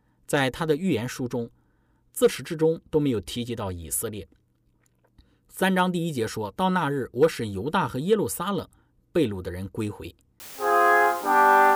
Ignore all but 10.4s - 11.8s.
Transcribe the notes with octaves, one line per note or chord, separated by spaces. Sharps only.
C4 F4 G#4
G3 B3 D4 G4